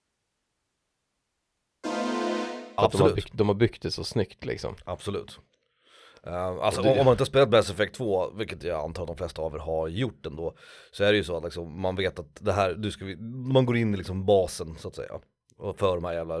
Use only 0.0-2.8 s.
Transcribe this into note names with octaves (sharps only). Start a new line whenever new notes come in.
A3 B3 D#4 F4 C5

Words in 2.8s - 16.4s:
har, absolut. byggt, de har byggt det så snyggt liksom. Absolut. Uh, alltså det- om man inte har spelat Mass Effect 2, vilket jag antar de flesta av er har gjort ändå, så är det ju så att liksom, man vet att det här, du ska, man går in i liksom basen så att säga. Och för de här jävla